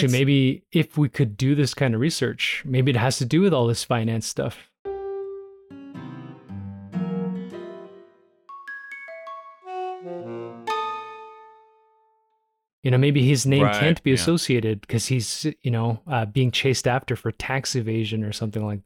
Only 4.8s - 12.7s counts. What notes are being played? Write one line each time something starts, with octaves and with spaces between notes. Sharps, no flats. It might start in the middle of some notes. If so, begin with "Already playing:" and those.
G4
C#4
C3 D#3 B3 C4 E4
G2
E3 F#3 A#3 A#4 F5 G#5
B3
F4 G4 B4 D#5 E5
C#6
G#6
C#7
E5
C#6
F#4
F3
A#2
A4 D#6